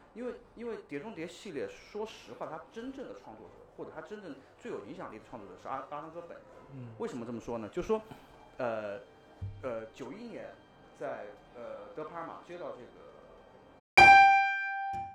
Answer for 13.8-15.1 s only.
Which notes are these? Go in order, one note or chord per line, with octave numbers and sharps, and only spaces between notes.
G5 D7